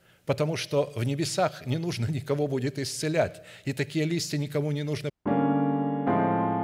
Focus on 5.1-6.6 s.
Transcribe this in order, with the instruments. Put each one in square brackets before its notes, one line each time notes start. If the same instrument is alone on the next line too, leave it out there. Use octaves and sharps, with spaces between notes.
[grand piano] D3 G3 A#3 C#4
A2 F3 G#3 C4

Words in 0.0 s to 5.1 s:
потому что в небесах не нужно никого будет исцелять, и такие листья никому не нужно